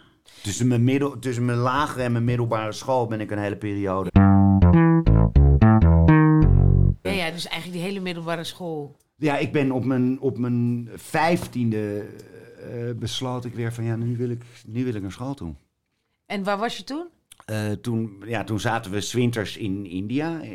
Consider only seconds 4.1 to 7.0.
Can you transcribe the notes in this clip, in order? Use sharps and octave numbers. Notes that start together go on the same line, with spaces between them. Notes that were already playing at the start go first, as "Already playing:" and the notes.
G2
F2
E3
A1
C#2
A2
E2
D#3
F#1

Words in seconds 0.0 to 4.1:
Tussen mijn, middel, tussen mijn lagere en mijn middelbare school ben ik een hele periode.